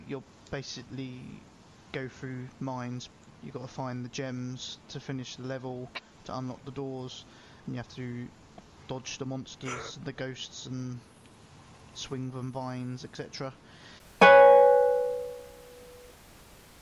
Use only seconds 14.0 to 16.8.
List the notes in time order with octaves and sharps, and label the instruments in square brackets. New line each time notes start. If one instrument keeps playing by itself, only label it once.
[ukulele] B4 C#5 G#5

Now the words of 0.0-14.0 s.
You're basically go through mines. You've got to find the gems to finish the level to unlock the doors, and you have to dodge the monsters, the ghosts, and swing them vines, etc.